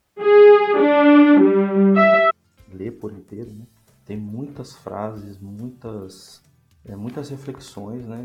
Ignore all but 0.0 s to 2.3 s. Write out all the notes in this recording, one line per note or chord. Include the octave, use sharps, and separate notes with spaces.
G#4
D4
G3
E5